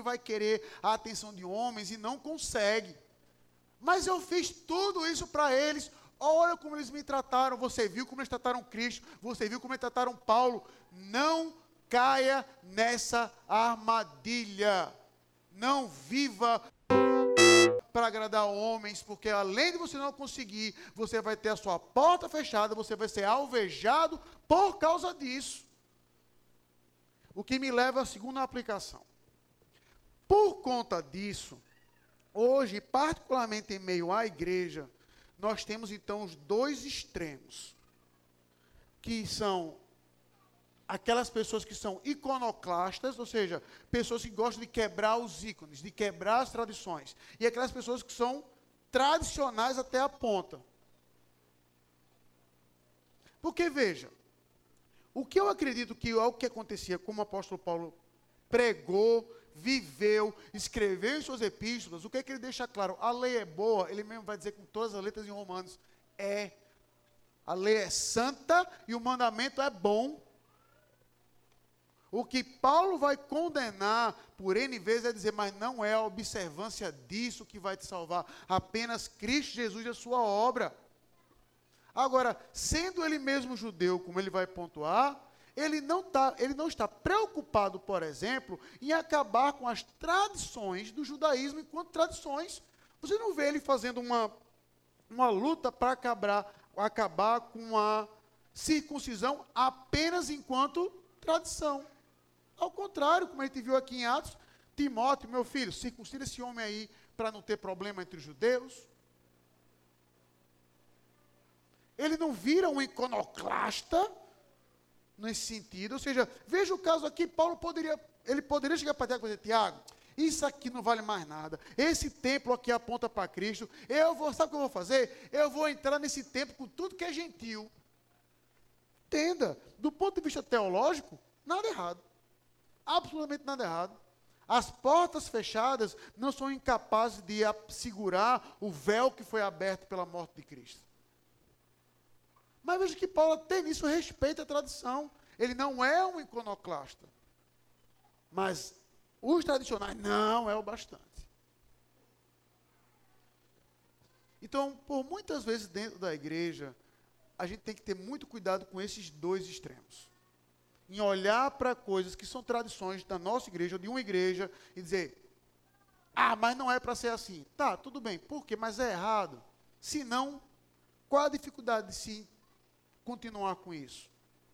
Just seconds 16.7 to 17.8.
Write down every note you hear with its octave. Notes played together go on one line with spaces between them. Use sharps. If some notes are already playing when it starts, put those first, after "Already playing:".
C4 G4 B4
A2 F4 E5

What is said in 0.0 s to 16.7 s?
vai querer a atenção de homens e não consegue. Mas eu fiz tudo isso para eles. Olha como eles me trataram. Você viu como eles trataram Cristo. Você viu como eles trataram Paulo. Não caia nessa armadilha. Não viva